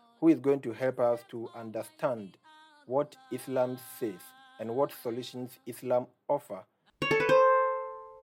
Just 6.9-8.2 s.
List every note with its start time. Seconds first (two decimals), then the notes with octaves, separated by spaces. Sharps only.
7.02 C#5
7.11 A4
7.20 B4
7.29 C5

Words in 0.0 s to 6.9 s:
who is going to help us to understand what Islam says and what solutions Islam offer